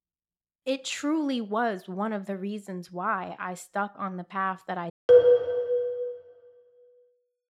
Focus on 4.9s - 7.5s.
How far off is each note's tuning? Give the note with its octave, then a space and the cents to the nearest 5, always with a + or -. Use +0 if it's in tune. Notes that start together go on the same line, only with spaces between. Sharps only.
B4 -15